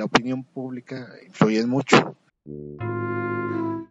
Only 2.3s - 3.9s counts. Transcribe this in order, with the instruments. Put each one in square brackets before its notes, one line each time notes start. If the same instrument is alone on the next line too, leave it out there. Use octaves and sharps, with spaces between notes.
[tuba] D2
[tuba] G#1 [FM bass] A2 [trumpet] F4
[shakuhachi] E4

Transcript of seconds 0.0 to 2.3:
opinión pública influyen mucho. O